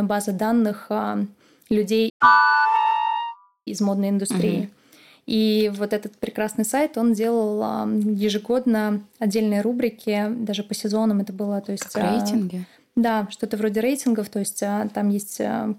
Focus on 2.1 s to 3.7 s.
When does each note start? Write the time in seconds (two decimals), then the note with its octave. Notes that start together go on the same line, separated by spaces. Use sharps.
2.22 A5 B5 D6 F6 F#6
2.72 A#5